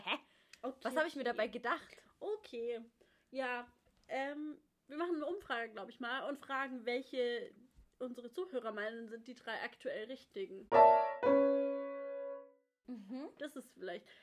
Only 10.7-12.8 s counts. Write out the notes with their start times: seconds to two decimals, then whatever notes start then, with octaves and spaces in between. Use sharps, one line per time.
10.72 A#4 C#5 D5 E5 A5
11.23 C#4 B4